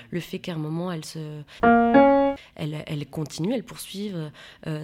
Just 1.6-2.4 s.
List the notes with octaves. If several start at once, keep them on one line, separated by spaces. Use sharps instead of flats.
A#3
C#4